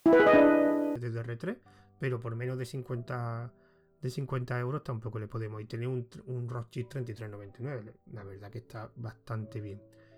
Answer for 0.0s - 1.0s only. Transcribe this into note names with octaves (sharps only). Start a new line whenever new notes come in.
E4
B4
G#4
D#5
D4